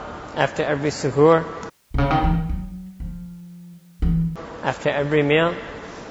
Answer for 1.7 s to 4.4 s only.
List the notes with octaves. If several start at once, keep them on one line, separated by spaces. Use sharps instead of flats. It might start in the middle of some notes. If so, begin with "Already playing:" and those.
C3
C#3
D#3
E3
F#3
F3
E3